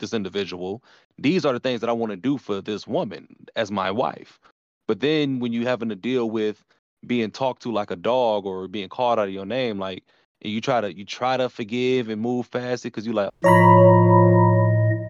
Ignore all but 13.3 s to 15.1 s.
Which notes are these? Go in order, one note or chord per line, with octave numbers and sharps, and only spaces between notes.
A2 F3 C#5 D#5 A#5 B5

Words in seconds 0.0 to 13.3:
this individual. These are the things that I want to do for this woman as my wife. But then when you having to deal with being talked to like a dog or being called out of your name, like and you try to you try to forgive and move past it because you're like,